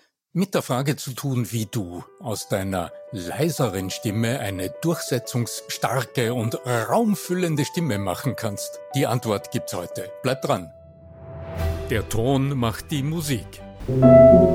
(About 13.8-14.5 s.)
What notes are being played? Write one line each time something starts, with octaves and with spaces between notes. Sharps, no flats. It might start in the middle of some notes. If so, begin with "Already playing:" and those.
C3
E2 E5
E2
F#3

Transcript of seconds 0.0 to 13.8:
mit der Frage zu tun, wie du aus deiner leiseren Stimme eine durchsetzungsstarke und raumfüllende Stimme machen kannst? Die Antwort gibt's heute. Bleib dran. Der Ton macht die Musik.